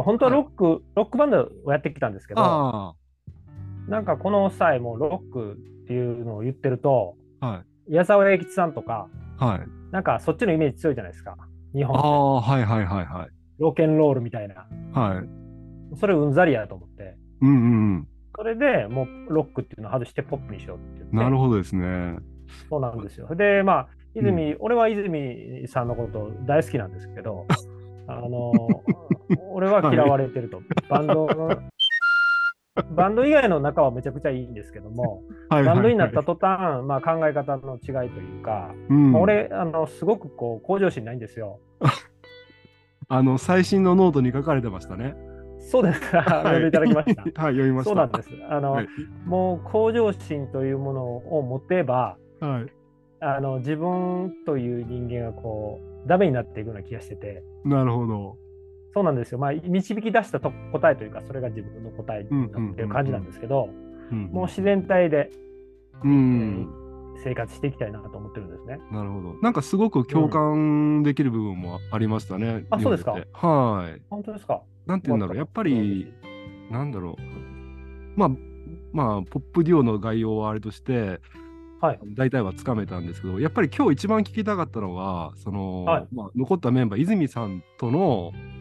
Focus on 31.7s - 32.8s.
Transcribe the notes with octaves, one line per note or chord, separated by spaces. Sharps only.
G7
A#6
F6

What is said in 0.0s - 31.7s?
本当はロック、ロックバンドをやってきたんですけど、あなんかこの際もロックっていうのを言ってると、あ、はい。矢沢永吉さんとか、はい。なんかそっちのイメージ強いじゃないですか。日本。ああ、はいはいはいはい。ロケンロールみたいな。はい。それうんざりやと思って。うんうんそれでもうロックっていうのを外してポップにしようって。なるほどですね。そうなんですよ。で、まあ、泉、俺は泉さんのこと大好きなんですけど、あの、俺は嫌われてると。バンドの、